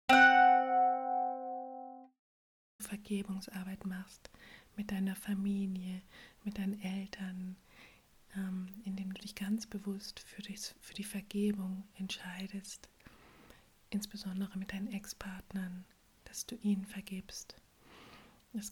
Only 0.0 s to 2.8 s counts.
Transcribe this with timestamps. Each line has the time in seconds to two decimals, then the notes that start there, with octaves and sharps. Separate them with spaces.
0.09 C4 F#5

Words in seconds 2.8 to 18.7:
Vergebungsarbeit machst mit deiner Familie, mit deinen Eltern, ähm, indem du dich ganz bewusst für, das, für die Vergebung entscheidest, insbesondere mit deinen Ex-Partnern, dass du ihnen vergibst. Das